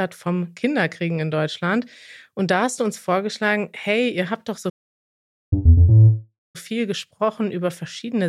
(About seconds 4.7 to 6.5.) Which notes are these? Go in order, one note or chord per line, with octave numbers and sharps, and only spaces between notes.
G2
E2
F2
A2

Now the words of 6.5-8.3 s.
viel gesprochen über verschiedene